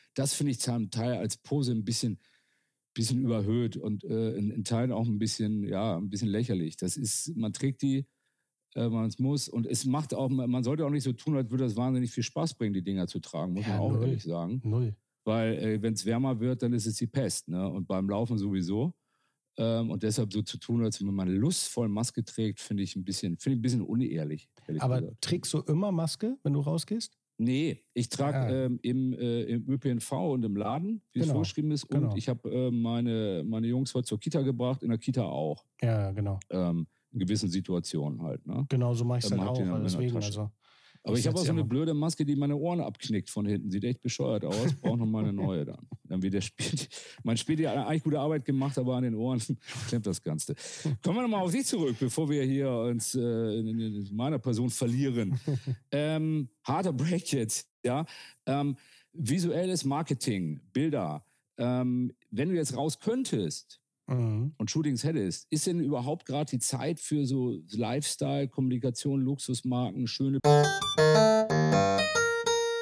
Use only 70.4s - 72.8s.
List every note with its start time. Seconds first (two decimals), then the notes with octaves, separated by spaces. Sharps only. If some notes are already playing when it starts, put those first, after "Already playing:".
70.45 D3
70.64 G4
70.82 D6
70.98 D#3
71.15 A3
71.50 D#2
71.72 G2
71.98 D#5
72.15 A#4
72.47 A#4